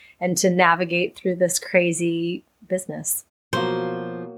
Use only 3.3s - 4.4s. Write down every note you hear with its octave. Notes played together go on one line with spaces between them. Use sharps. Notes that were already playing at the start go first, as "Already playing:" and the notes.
B2 F3 F#3 A#3 C5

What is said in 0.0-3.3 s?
and to navigate through this crazy business.